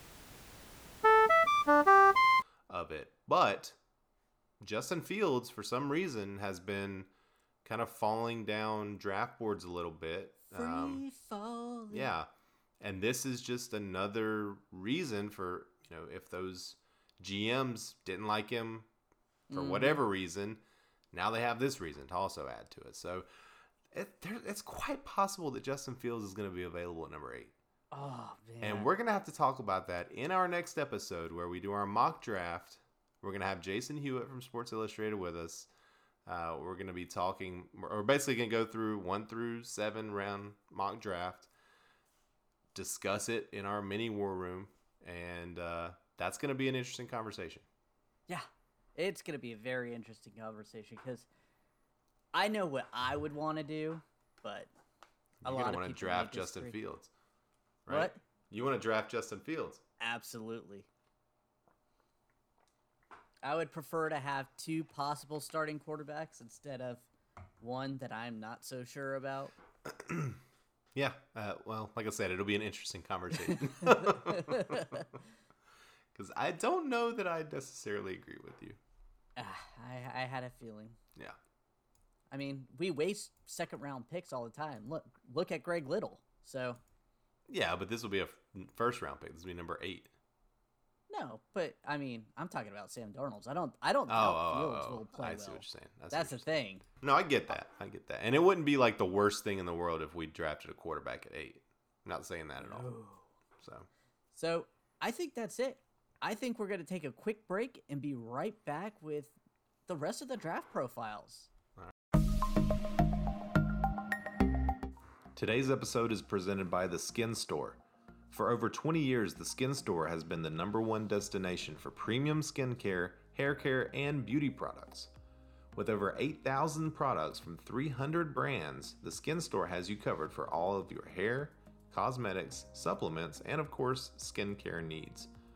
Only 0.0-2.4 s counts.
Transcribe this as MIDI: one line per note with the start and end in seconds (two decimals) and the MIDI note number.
1.04 1.26 69
1.30 1.43 76
1.47 1.61 86
1.67 1.81 62
1.87 2.10 67
2.16 2.39 84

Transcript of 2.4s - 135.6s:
of it. But Justin Fields, for some reason, has been kind of falling down draft boards a little bit. free Um, falling. yeah. And this is just another reason for, you know, if those GMs didn't like him for whatever reason, now they have this reason to also add to it. So it, there, it's quite possible that Justin Fields is going to be available at number eight. Oh man. And we're going to have to talk about that in our next episode where we do our mock draft. We're going to have Jason Hewitt from Sports Illustrated with us. Uh, we're going to be talking, we're basically going to go through one through seven round mock draft, discuss it in our mini war room, and uh, that's going to be an interesting conversation. yeah, it's gonna be a very interesting conversation because I know what I would want to do, but a You're lot of want to draft Justin disagree. Fields. Right? What? You want to draft Justin Fields. Absolutely. I would prefer to have two possible starting quarterbacks instead of one that I'm not so sure about. Yeah. Uh, well, like I said, it'll be an interesting conversation. Because I don't know that I necessarily agree with you. Ah, I, I had a feeling. Yeah. I mean, we waste second round picks all the time. Look, look at Greg Little. So Yeah, but this will be a first round pick. This will be number eight. no, but I mean, I'm talking about Sam Darnold's. I don't, I don't Oh, doubt oh, Fields oh, will oh. play I well. see what you're saying. See That's the saying. thing. No, I get that. I get that. And it wouldn't be like the worst thing in the world if we drafted a quarterback at eight. I'm not saying that at all. So, So I think that's it. I think we're going to take a quick break and be right back with the rest of the draft profiles. Today's episode is presented by The Skin Store. For over 20 years, The Skin Store has been the number one destination for premium skincare, hair care, and beauty products. With over 8,000 products from 300 brands, The Skin Store has you covered for all of your hair, cosmetics, supplements, and of course, skincare needs.